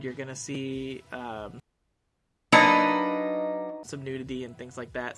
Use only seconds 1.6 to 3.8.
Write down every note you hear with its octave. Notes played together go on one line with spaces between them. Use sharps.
F#3 A#3 D4 D#4 B4 D#5